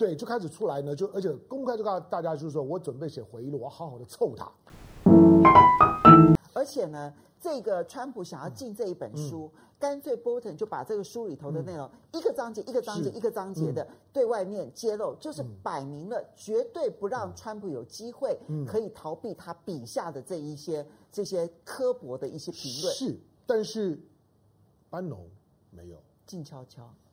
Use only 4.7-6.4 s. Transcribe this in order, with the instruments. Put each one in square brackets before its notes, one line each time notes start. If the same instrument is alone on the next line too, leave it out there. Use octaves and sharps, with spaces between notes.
[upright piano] F#2 E3 A3
C6
B5
D#6
E2 D#3 A3 E6